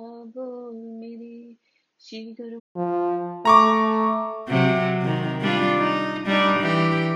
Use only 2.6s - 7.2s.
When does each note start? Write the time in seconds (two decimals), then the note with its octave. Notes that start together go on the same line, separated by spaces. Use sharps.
2.76 F3
3.45 A3 A#5 C#6 D6
4.49 C3 F#3
5.01 C3 D#3
5.41 G3 D4 F4
5.79 D#4
6.26 G3 D4 D#4
6.60 E3 G4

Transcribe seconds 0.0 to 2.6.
बोल मेरे श्री गुरु